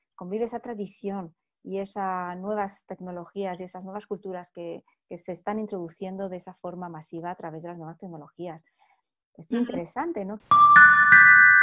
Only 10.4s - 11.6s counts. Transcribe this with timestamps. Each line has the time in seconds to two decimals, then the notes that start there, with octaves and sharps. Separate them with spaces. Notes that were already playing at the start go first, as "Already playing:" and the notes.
10.51 D6
10.76 F#6 A6
11.12 G6 B6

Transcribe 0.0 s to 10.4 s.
Convive esa tradición y esas nuevas tecnologías y esas nuevas culturas que, se están introduciendo de esa forma masiva a través de las nuevas tecnologías. Es interesante, ¿no?